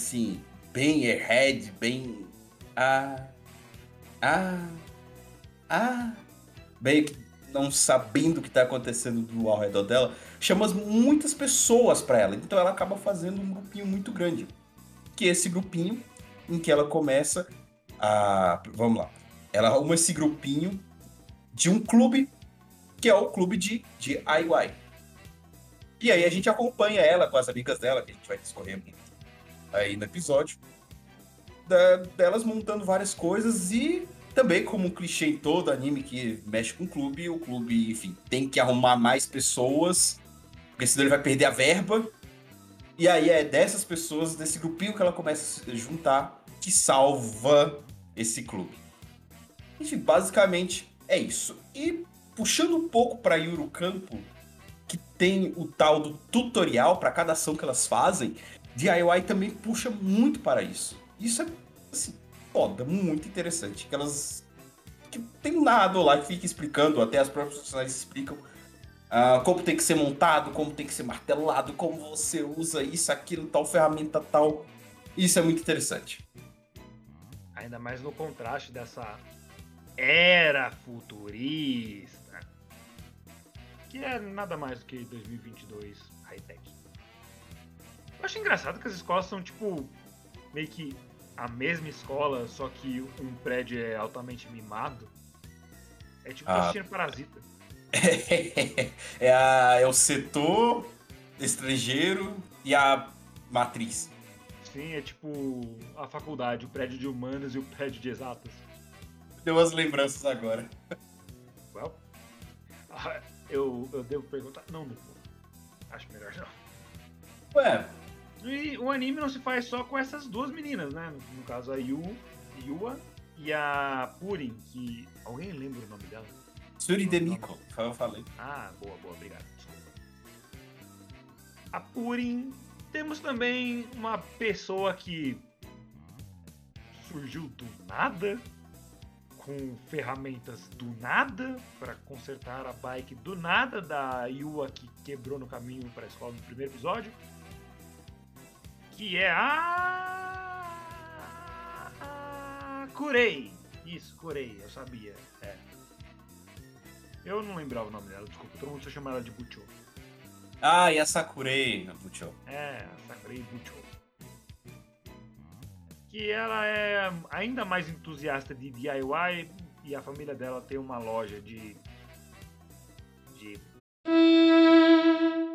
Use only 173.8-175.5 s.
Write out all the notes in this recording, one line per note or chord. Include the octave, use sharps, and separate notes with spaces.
E4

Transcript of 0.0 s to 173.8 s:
assim, bem airhead, bem. Ah. Ah. Ah. Bem não sabendo o que está acontecendo do, ao redor dela, chama muitas pessoas para ela. Então ela acaba fazendo um grupinho muito grande. Que é esse grupinho em que ela começa a. Vamos lá. Ela arruma esse grupinho de um clube, que é o clube de, de IY. E aí a gente acompanha ela com as amigas dela, que a gente vai discorrer muito aí no episódio. Da, delas montando várias coisas e também, como um clichê em todo anime que mexe com o clube, o clube, enfim, tem que arrumar mais pessoas, porque senão ele vai perder a verba. E aí é dessas pessoas, desse grupinho que ela começa a juntar, que salva esse clube. Enfim, basicamente é isso. E puxando um pouco para Yuru Campo, que tem o tal do tutorial para cada ação que elas fazem, DIY também puxa muito para isso. Isso é assim, foda, muito interessante. Que elas. Que tem um narrador lá que fica explicando, até as próprias personagens explicam uh, como tem que ser montado, como tem que ser martelado, como você usa isso, aquilo, tal ferramenta, tal. Isso é muito interessante. Ainda mais no contraste dessa era futurista, que é nada mais do que 2022 high-tech. Eu acho engraçado que as escolas são, tipo, meio que a mesma escola, só que um prédio é altamente mimado. É tipo ah. assistindo Parasita. é, a, é o setor estrangeiro e a matriz. Sim, é tipo a faculdade, o prédio de humanas e o prédio de exatas. Deu umas lembranças agora. Well, ah, eu, eu devo perguntar. Não, não. Acho melhor não. Ué, e o anime não se faz só com essas duas meninas, né? No caso, a Yu, Yua e a Purin, que. Alguém lembra o nome dela? Suri Demiko, eu falei. Ah, boa, boa, obrigado. Desculpa. A Purin. Temos também uma pessoa que surgiu do nada, com ferramentas do nada, para consertar a bike do nada da Yua que quebrou no caminho para a escola no primeiro episódio que é a. Curei. Isso, Curei, eu sabia. É. Eu não lembrava o nome dela, desculpa. Todo mundo só chama ela de Bucho. Ah, e a Sakurei Bucho. É, a Sakurei Bucho. Que ela é ainda mais entusiasta de DIY e a família dela tem uma loja de. de